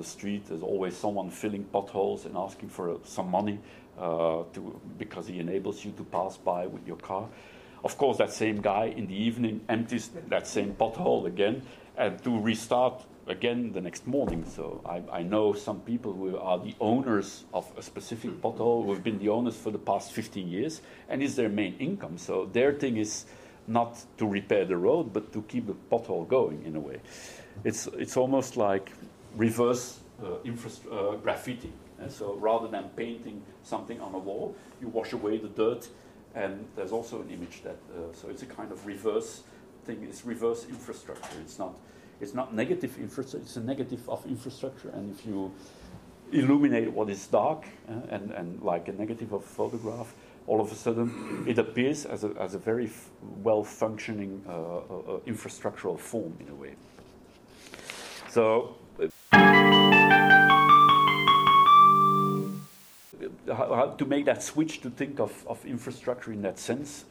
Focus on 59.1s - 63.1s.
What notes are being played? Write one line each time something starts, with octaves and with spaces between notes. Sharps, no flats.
D3 G3 A#3 G#5
B5
B5
A5
G5
G5
C#6
D6
C#6
C6
C#6
C#6
D6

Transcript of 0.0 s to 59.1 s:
street, there's always someone filling potholes and asking for some money uh, to, because he enables you to pass by with your car. Of course, that same guy in the evening empties that same pothole again and to restart again the next morning. So I, I know some people who are the owners of a specific pothole who have been the owners for the past 15 years and is their main income. So their thing is not to repair the road, but to keep the pothole going in a way it's it's almost like reverse uh, uh, graffiti. And so rather than painting something on a wall, you wash away the dirt, and there's also an image that. Uh, so it's a kind of reverse thing. It's reverse infrastructure. It's not it's not negative infrastructure. It's a negative of infrastructure. And if you illuminate what is dark uh, and and like a negative of a photograph, all of a sudden it appears as a, as a very well functioning uh, uh, infrastructural form in a way. So,